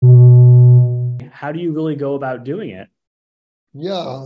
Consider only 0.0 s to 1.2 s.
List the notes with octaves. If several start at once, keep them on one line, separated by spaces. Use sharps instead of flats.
B2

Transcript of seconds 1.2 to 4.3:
How do you really go about doing it? Yeah.